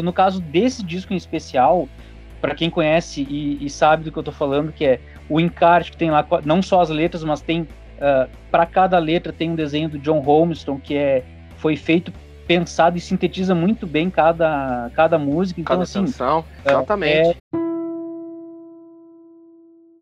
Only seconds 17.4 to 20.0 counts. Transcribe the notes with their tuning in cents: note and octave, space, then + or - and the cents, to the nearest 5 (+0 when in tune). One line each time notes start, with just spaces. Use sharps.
E4 +15